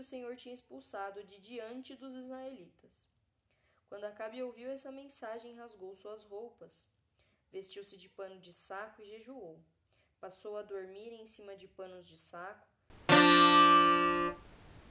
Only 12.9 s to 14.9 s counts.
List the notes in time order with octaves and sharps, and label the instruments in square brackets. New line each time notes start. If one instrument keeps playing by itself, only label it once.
[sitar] F3 D4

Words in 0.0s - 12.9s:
o Senhor tinha expulsado de diante dos israelitas. Quando Acabe ouviu essa mensagem, rasgou suas roupas, vestiu-se de pano de saco e jejuou. passou a dormir em cima de panos de saco